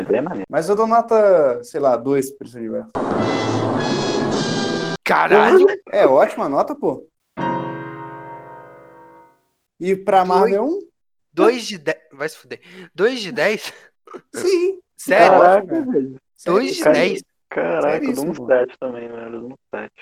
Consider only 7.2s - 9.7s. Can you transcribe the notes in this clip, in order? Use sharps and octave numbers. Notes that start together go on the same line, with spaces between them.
B1 C#3 E3 F#3 C5 A#5